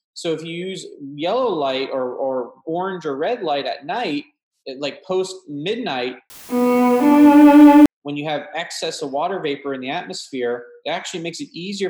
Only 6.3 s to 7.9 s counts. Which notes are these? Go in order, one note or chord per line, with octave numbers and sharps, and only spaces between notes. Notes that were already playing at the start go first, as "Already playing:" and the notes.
B3
D4